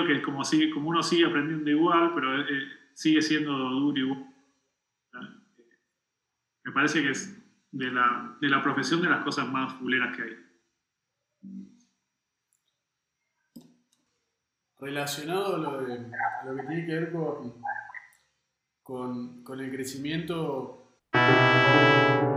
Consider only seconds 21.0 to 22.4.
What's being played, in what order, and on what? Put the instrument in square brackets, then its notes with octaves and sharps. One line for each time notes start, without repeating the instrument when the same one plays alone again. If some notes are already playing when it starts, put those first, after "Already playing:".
[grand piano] B2 [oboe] E4
[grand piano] C3
B2
C3
C#3
D3
C#3
D3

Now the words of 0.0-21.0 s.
que es como, sigue, como uno sigue aprendiendo igual, pero eh, sigue siendo duro igual. me parece que es de la, de la profesión de las cosas más fuleras que hay. Relacionado a lo, lo que tiene que ver con, con, el crecimiento